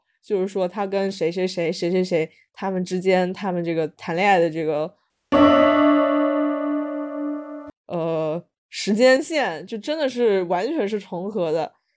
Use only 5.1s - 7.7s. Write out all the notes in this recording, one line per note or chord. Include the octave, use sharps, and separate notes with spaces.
D4 C#5 D#5 E5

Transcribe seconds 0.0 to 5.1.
就是说他跟谁谁谁谁谁谁他们之间他们这个谈恋爱的这个